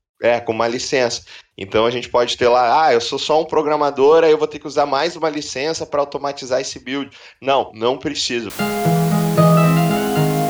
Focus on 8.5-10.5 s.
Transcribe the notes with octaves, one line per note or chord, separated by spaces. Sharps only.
G#3 F5
E3
G#3
E3 D#5
E5
C4
F5
G#3 F5
F#5
D#3 F5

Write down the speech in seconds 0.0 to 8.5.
É, com uma licença. Então a gente pode ter lá, ah, eu sou só um programador, aí eu vou ter que usar mais uma licença para automatizar esse build. Não, não precisa.